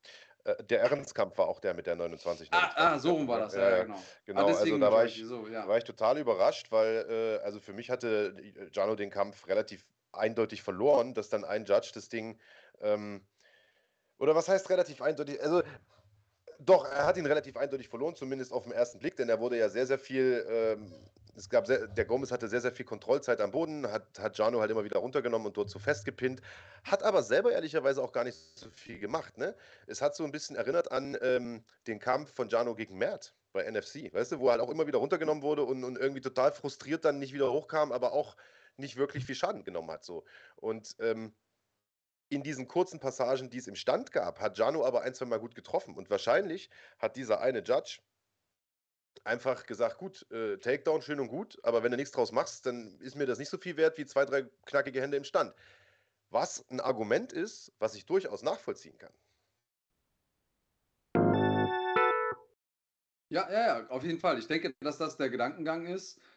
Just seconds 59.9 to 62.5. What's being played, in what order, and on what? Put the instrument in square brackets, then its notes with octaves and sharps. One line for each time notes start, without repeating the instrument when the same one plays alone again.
[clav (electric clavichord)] G#1 [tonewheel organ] F3 A#3 F4
[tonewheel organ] F#4 A5
[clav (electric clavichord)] A4 B4